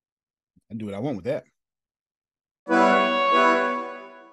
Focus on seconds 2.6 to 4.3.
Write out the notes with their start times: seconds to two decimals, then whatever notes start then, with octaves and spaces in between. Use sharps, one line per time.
2.69 G3 B3 E4 B4 C#5
3.32 G3 B3 E4 B4